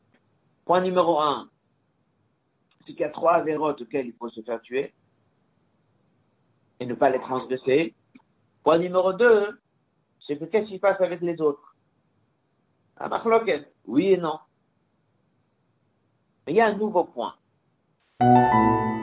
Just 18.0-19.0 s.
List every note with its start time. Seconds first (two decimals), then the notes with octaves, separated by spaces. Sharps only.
18.21 B2 F#5
18.35 A5
18.52 A2 B5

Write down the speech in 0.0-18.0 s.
Point numéro un, c'est qu'il y a trois avérotes auxquels il faut se faire tuer et ne pas les transgresser. Point numéro deux, c'est que qu'est-ce qui se passe avec les autres? À oui et non. Il y a un nouveau point.